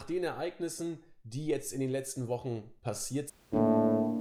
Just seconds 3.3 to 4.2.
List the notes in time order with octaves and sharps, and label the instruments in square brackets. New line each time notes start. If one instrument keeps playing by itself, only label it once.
[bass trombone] A2 [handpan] A#3 D4